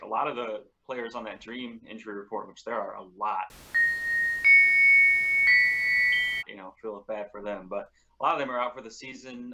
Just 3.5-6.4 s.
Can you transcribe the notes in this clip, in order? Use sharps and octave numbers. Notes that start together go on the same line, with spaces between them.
A#6
C#7
B6
G7